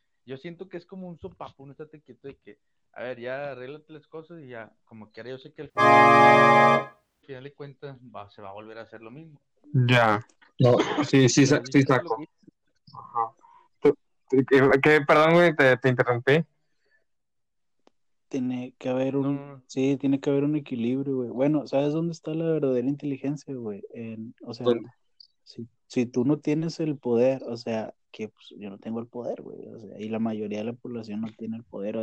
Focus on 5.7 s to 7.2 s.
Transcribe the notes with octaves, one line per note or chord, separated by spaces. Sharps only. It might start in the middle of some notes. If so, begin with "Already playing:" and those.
A#2 C#3 D#5 G#5 C6 D6